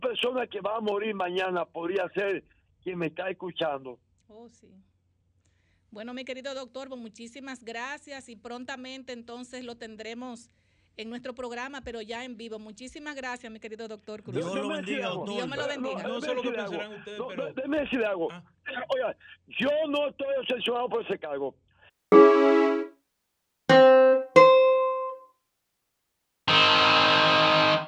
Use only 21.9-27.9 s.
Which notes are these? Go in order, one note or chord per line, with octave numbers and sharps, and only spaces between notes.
C#4 E4 G#4
C4
C5
D#3 C4